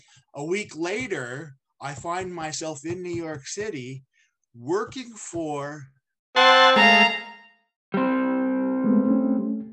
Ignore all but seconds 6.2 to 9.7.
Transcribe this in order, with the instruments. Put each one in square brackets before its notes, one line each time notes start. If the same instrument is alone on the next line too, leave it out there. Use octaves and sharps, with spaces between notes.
[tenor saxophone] C4 [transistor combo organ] F#5 A5 C6
[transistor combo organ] G#3 A3 [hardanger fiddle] F5 A#5
[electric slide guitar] G3 C4
[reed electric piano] G#3 A3 B3
A3 C#4